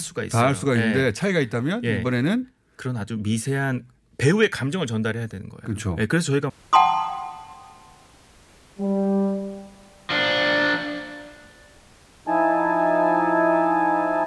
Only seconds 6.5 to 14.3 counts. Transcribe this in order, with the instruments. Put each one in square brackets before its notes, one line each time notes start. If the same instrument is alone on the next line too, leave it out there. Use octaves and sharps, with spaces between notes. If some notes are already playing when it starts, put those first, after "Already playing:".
[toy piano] F#5 G5 A5 A#5 C6 D#6
[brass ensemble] G3
[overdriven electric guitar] F3 D4
[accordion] F3 D#4 E4 G#5 A5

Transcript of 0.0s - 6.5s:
수가 있어요. 다할 수가 있는데 예. 차이가 있다면 예. 이번에는 그런 아주 미세한 배우의 감정을 전달해야 되는 거예요. 그렇죠. 네, 그래서 저희가